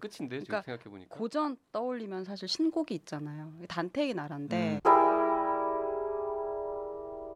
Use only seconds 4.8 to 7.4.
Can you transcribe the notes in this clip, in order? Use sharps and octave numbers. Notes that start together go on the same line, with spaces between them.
G3 E4 G#4 A#4